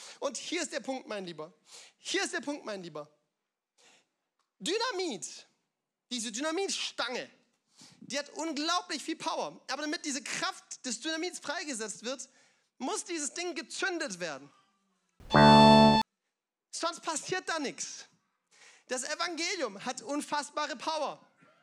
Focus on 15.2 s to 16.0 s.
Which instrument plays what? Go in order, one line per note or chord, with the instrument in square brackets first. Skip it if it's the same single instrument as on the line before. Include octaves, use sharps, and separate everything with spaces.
[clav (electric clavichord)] D2 [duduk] A3 [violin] A5